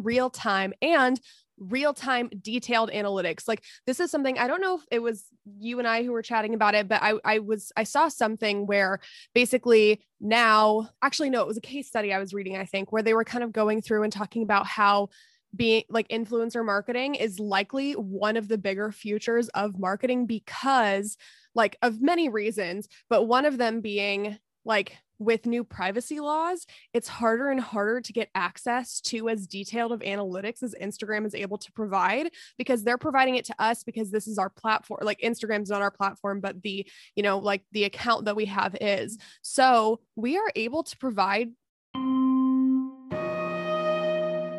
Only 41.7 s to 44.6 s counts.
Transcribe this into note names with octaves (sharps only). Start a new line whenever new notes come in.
C4 C6
F3 B3 D#5 C#6